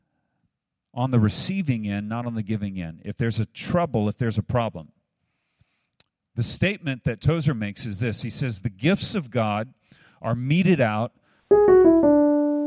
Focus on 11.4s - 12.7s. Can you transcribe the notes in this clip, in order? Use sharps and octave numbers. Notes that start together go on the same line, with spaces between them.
G#4
F#4
E4
D4